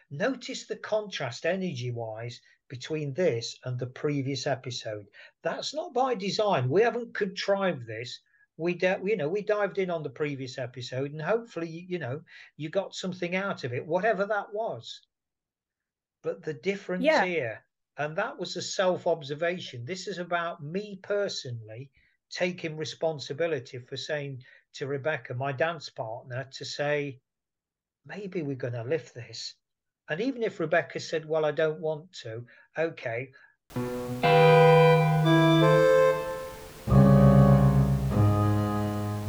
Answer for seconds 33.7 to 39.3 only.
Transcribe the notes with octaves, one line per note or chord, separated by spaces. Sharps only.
B2
D#3 B4 F5 G5
E4 D6
A4 C5
C2 C#3
G#2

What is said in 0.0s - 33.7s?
Notice the contrast energy wise between this and the previous episode. That's not by design. We haven't contrived this. We, you know, we dived in on the previous episode, and hopefully, you know, you got something out of it, whatever that was. But the difference yeah. here, and that was a self observation. This is about me personally taking responsibility for saying to Rebecca, my dance partner, to say, maybe we're going to lift this and even if Rebecca said, Well, I don't want to, okay,